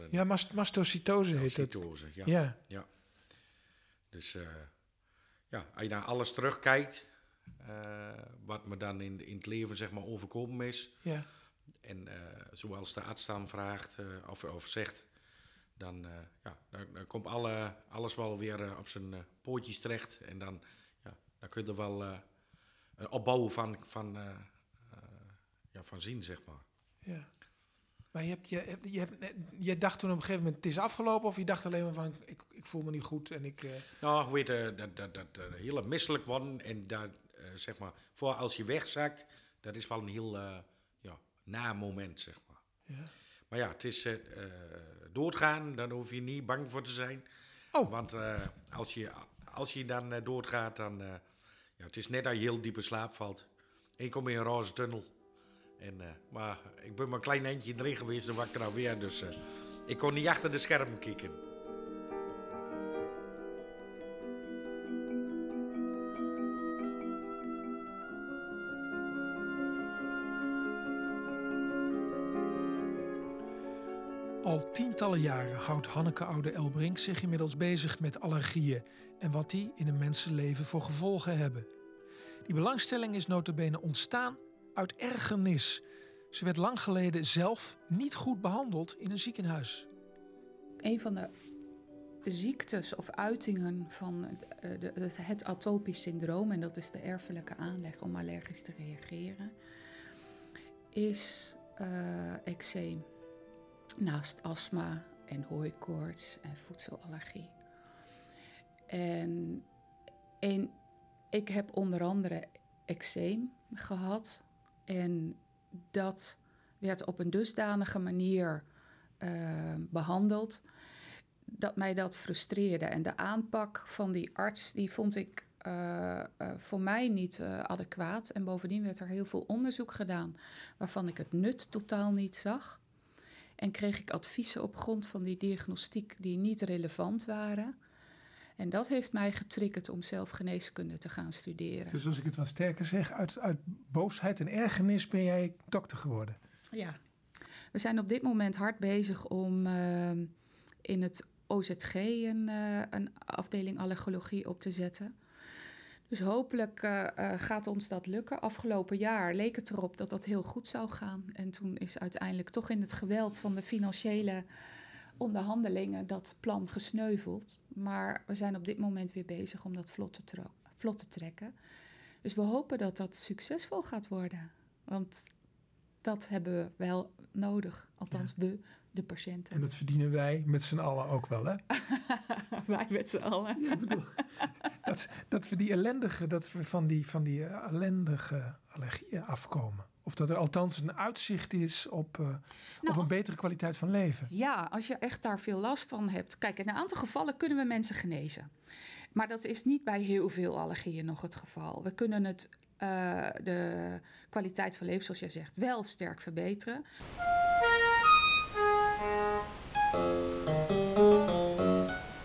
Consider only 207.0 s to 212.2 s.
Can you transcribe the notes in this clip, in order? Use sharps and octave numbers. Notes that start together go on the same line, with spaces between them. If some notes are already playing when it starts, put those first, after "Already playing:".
F5
A#4
D#6
G#4
G#3
G#5
F2
D#3
G3
G#3
D4
F3
F#2
F#5